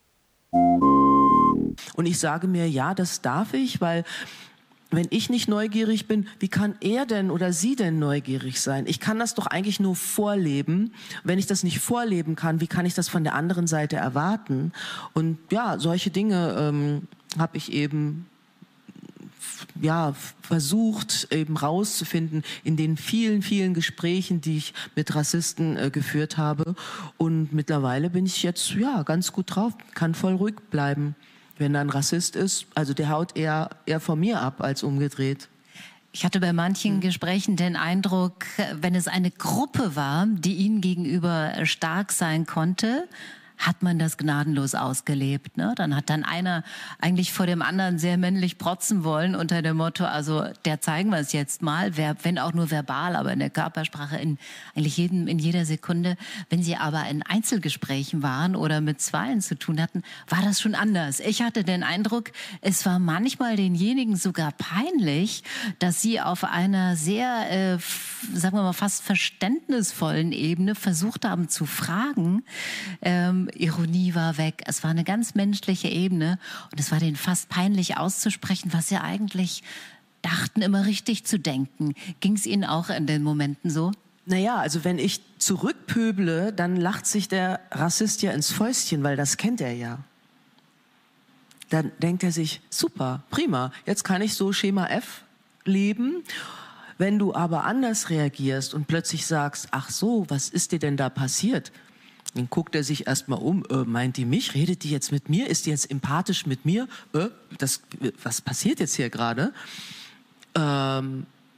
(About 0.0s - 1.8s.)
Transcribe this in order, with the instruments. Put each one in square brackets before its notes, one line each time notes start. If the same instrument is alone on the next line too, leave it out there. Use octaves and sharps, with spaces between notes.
[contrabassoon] F2 [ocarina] F5
[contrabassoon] C#2 [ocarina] C6
[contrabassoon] D#1